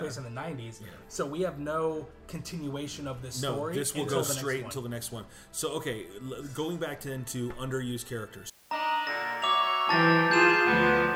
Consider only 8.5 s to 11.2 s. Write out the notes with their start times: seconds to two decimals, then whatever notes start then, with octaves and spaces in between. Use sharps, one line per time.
8.71 D4 D#4 D#5 A#5
9.07 A#2 D3 A#6
9.42 F#4 C#5 E5 D6 F7
9.89 G#2 C3 E3 G5 A5 A6 A#6
10.31 F4 G#4 G6 E7
10.66 D2 F3 B3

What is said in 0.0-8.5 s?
place in the 90s. So we have no continuation of this No, story. this will until go straight one. until the next one. So, okay, l- going back to then to underused characters.